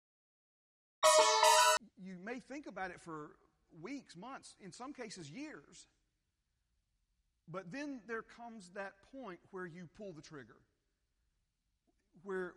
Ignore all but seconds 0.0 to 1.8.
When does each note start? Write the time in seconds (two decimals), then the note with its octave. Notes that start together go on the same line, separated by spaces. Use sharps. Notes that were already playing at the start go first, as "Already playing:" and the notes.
1.03 D#5 B5 C#6 A#6
1.18 A4
1.43 D#5 A#5 B5
1.56 E6 F#6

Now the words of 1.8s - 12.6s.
you may think about it for weeks, months, in some cases, years. But then there comes that point where you pull the trigger, where,